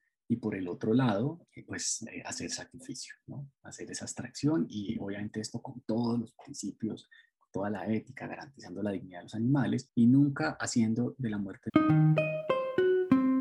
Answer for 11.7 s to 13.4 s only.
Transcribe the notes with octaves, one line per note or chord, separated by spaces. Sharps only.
D#4
D#3
D#5
C5
F#4
C4